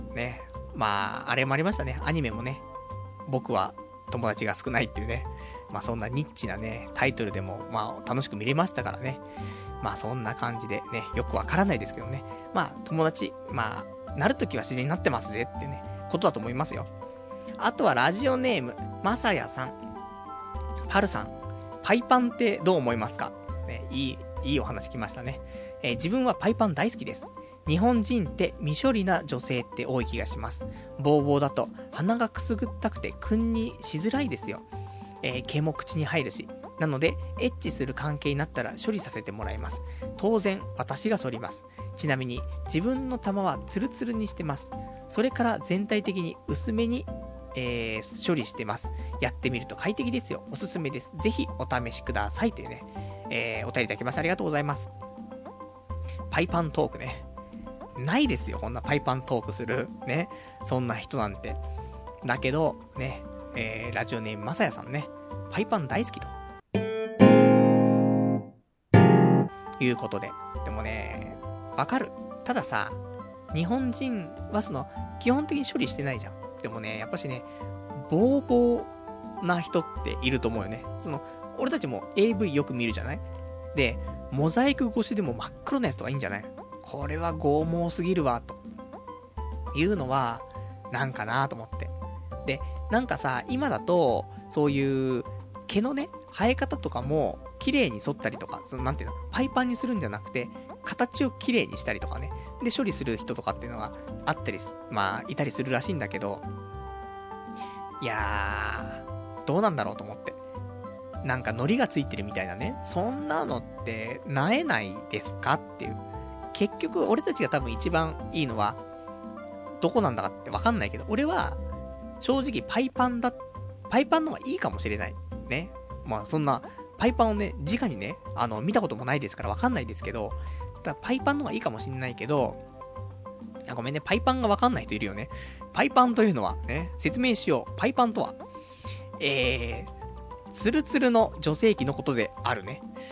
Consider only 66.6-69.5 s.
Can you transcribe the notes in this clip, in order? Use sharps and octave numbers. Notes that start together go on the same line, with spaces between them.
A3
A#2 D#3 G#3 C4 F4
C3 D#3 F3 F#3 G#3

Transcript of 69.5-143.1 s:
いうことで。でもね、わかる。たださ、日本人はその、基本的に処理してないじゃん。でもね、やっぱしね、ボーボーな人っていると思うよね。その、俺たちも AV よく見るじゃない？で、モザイク越しでも真っ黒なやつとかいいんじゃない？これは拷問すぎるわ、と。いうのは、なんかなと思って。で、なんかさ、今だと、そういう、毛のね、生え方とかも、綺麗に沿ったりとか、その、なんていうの、パイパンにするんじゃなくて、形を綺麗にしたりとかね、で、処理する人とかっていうのがあったりす、まあ、いたりするらしいんだけど、いやー、どうなんだろうと思って。なんか、糊がついてるみたいなね、そんなのって、なえないですかっていう。結局、俺たちが多分一番いいのは、どこなんだかってわかんないけど、俺は、正直パイパンだ、パイパンの方がいいかもしれない。ね。まあそんな、パイパンをね、直にね、あの、見たこともないですからわかんないですけど、ただパイパンの方がいいかもしれないけど、あごめんね、パイパンがわかんない人いるよね。パイパンというのは、ね、説明しよう。パイパンとは、えー、ツルツルの女性器のことであるね。